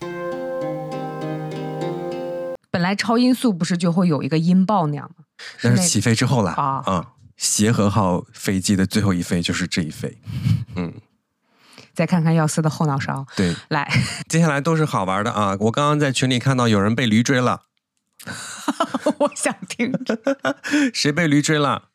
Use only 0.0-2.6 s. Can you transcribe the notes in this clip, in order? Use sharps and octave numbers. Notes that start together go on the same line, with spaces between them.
F3 C5
C4
D#3
G3 C4
D#3 D#5
G3 C4
F3
C4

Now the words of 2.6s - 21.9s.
本来超音速不是就会有一个音爆那样吗？那是起飞之后了啊啊！协和号飞机的最后一飞就是这一飞，嗯。再看看耀司的后脑勺，对，来，接下来都是好玩的啊！我刚刚在群里看到有人被驴追了，我想听，谁被驴追了？